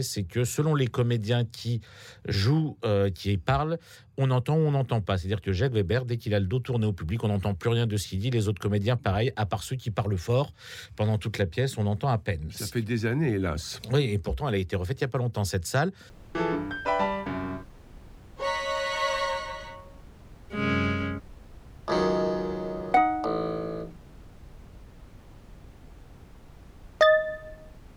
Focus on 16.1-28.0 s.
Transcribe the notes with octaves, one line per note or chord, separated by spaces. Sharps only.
E3 F3 G#4 A4
G2
G6
D4 B4 E5 G5 B5
G3 A5 B5
C2 F#2
C#5 D#5 A#5 C#6 F#6 B6
F#2 C3 G#3 C#4
C#2 F#2 D#3
D#4 F#5
A1
D#5 A6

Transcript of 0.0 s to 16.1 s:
C'est que selon les comédiens qui jouent, euh, qui parlent, on entend ou on n'entend pas. C'est-à-dire que Jacques Weber, dès qu'il a le dos tourné au public, on n'entend plus rien de ce qu'il dit. Les autres comédiens, pareil, à part ceux qui parlent fort, pendant toute la pièce, on entend à peine. Ça fait des années, hélas. Oui, et pourtant, elle a été refaite il n'y a pas longtemps, cette salle.